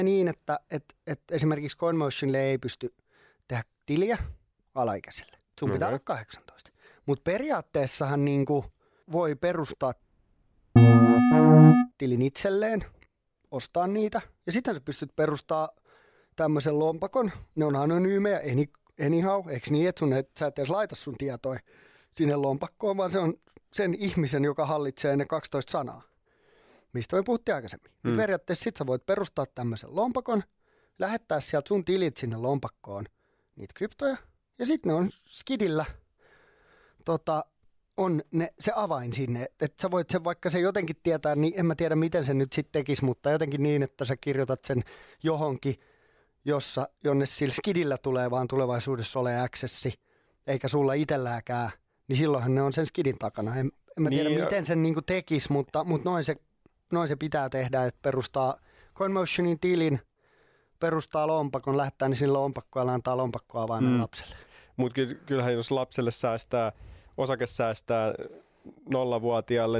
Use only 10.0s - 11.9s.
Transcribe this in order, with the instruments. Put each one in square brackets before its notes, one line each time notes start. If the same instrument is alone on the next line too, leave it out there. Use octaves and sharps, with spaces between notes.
[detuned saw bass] A#2 [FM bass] B3
[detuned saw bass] D#3